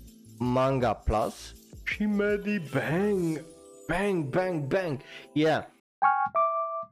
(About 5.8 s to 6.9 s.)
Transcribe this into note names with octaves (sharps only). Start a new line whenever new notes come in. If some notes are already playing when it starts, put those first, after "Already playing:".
G5 G#5 C#6 F6
E5 D6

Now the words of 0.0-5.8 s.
Manga Plus și Medi Bang. Bang, bang, bang. Yeah,